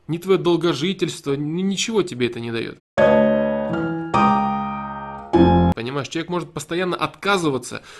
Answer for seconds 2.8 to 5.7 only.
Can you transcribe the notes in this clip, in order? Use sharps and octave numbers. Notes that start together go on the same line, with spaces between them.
D2 B4 C#5 D#5 A5 G#6
E3 F6
C#2 G5 A#5 D6 D#6
F1 F3 G#5